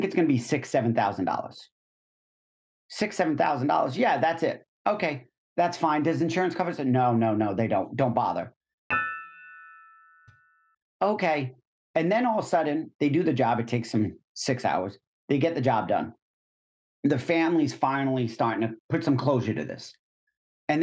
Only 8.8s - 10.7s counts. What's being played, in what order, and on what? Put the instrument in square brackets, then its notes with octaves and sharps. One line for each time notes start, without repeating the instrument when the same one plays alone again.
[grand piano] E6 F#6 A6 D#7 E7